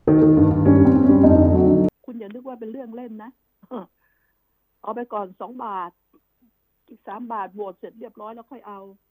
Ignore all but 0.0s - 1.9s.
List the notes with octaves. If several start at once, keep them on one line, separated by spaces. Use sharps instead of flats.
D#3
D#3
G2
G2
G3 C#4
G2
C4
G2
C#4
G3
F2 D#4
D3
F#3
D#4
D3